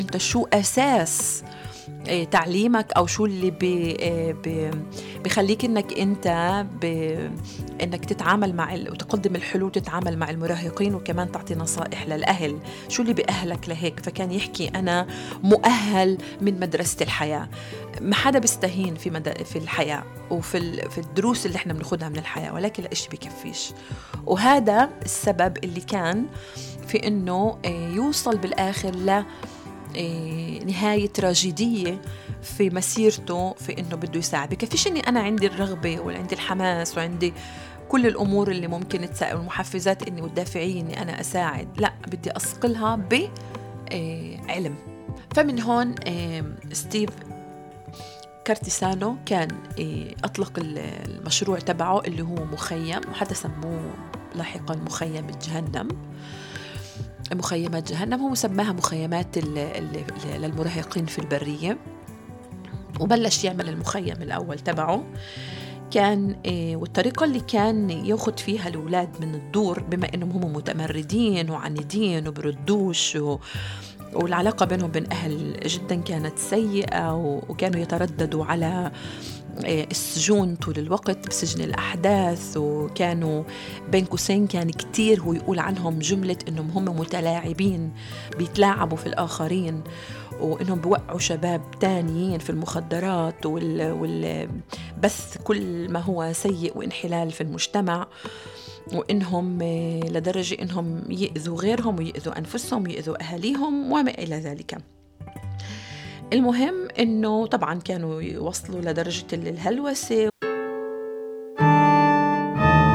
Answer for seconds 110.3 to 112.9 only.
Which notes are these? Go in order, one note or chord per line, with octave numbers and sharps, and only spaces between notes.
C4 A4 C#5
D#3 G3 D4 A4 A5
D#2 A2 D3 A3 D#5 A5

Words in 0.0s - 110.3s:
أنت شو إيه، تعليمك أو شو اللي بي إيه، بي بخليك إنك أنت إنك تتعامل مع وتقدم الحلول وتتعامل مع المراهقين وكمان تعطي نصائح للأهل. شو اللي بأهلك لهيك؟ فكان يحكي أنا مؤهل من مدرسة الحياة. ما حدا بيستهين في مدى في الحياة وفي في الدروس اللي إحنا بناخذها من الحياة ولكن الإشي بكفيش. وهذا السبب اللي كان في إنه إيه، يوصل بالآخر ل إيه، نهاية تراجيدية في مسيرته في إنه بده يساعد. بكفيش إني أنا عندي الرغبة وعندي الحماس وعندي كل الأمور اللي ممكن تساعد والمحفزات إني والدافعية إني أنا أساعد. لا بدي أصقلها بعلم إيه، فمن هون إيه، ستيف كارتيسانو كان أطلق المشروع تبعه اللي هو مخيم وحتى سموه لاحقا مخيم جهنم مخيمات جهنم هو سماها مخيمات للمراهقين في البرية. وبلش يعمل المخيم الأول تبعه. كان إيه والطريقة اللي كان ياخد فيها الأولاد من الدور بما إنهم هم متمردين وعنيدين وبردوش و والعلاقة بينهم بين أهل جدا كانت سيئة وكانوا يترددوا على السجون طول الوقت بسجن الأحداث وكانوا بين قوسين كان كتير هو يقول عنهم جملة إنهم هم متلاعبين بيتلاعبوا في الآخرين وإنهم بوقعوا شباب تانيين في المخدرات وال, وال بث كل ما هو سيء وانحلال في المجتمع وإنهم لدرجة إنهم يأذوا غيرهم ويأذوا أنفسهم ويأذوا أهاليهم وما إلى ذلك. المهم إنه طبعا كانوا يوصلوا لدرجة الهلوسة